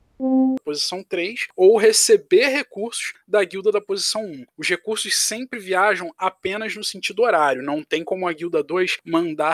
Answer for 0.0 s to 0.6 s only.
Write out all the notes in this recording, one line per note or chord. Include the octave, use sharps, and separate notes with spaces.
C4